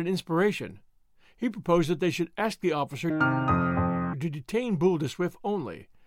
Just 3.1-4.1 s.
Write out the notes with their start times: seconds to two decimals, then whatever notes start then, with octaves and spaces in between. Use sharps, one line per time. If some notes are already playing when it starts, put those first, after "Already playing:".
Already playing: D#3
3.20 C3 F6
3.48 F2 D#6
3.77 F2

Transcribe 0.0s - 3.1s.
an inspiration. He proposed that they should ask the officer